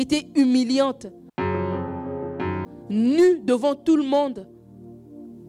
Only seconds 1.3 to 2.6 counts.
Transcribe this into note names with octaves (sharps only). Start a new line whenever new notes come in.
F#2 C#3
F3
F2
F2
C#3
F3
F#2 D#3